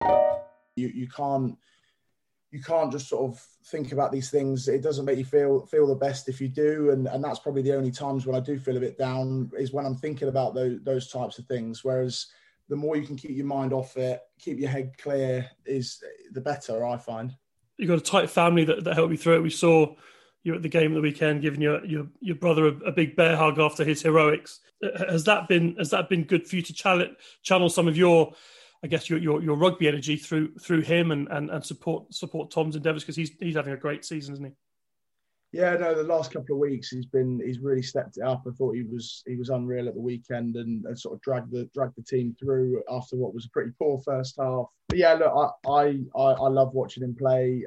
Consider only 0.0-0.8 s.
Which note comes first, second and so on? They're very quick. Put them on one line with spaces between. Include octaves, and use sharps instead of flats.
A#5 F#5 D5 D#5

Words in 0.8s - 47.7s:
You you can't you can't just sort of think about these things. It doesn't make you feel feel the best if you do, and and that's probably the only times when I do feel a bit down is when I'm thinking about those those types of things. Whereas the more you can keep your mind off it, keep your head clear, is the better. I find. You've got a tight family that, that helped you through it. We saw you're at the game of the weekend, giving your your, your brother a, a, big bear hug after his heroics. Uh, has that been has that been good for you to channel, channel some of your, I guess your, your, your rugby energy through through him and, and, and support support Tom's endeavours because he's he's having a great season, isn't he? Yeah, no. The last couple of weeks, he's been he's really stepped it up. I thought he was he was unreal at the weekend and, and sort of dragged the dragged the team through after what was a pretty poor first half. But yeah, look, I I, I love watching him play.